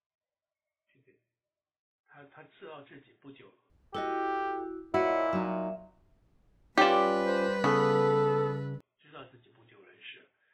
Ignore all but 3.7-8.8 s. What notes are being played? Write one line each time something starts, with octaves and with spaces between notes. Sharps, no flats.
E4 F#4 G4 A4 D#5
A#2 E4 F#4 C#5 D#5
F#3 D#4 E5
G3 C#4 F4 G4 B4 D5
C5
C#3 B3 A4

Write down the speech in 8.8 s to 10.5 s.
知道自己不久人世，